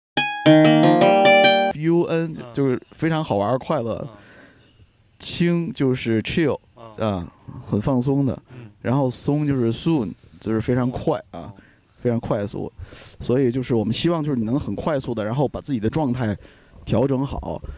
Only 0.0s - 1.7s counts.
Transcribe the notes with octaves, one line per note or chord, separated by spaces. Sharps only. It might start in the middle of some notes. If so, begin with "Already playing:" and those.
G#5
D#3
A#3
F3
G3
D5
G5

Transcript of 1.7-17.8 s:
U n 嗯就是非常好玩快乐，啊 轻就是 chill 啊啊，很放松的，嗯然后松就是 soon，就是非常快啊哦，非常快速。所以就是我们希望就是你能很快速的，然后把自己的状态调整好。